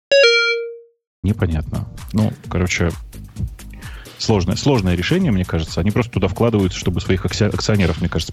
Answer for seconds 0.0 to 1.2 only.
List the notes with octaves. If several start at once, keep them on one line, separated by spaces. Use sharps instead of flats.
C#5
A#4